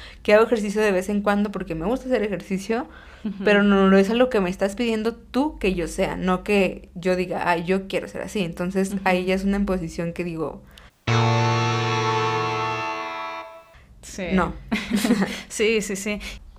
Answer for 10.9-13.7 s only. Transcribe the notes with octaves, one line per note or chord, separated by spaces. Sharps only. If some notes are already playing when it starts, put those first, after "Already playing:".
A#2 E4 A4 F#5 C#6